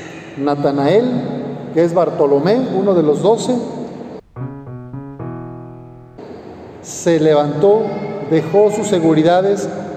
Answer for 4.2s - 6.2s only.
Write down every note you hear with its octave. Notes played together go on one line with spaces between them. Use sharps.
B2
C#3
B2
C#3
B2 E3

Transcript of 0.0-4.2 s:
Natanael, que es Bartolomé, uno de los doce,